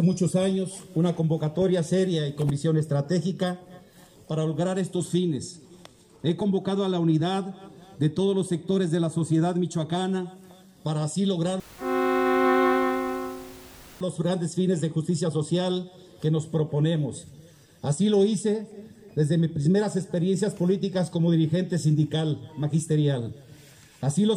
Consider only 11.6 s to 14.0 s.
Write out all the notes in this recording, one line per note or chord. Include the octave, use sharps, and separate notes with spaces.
C4 F#4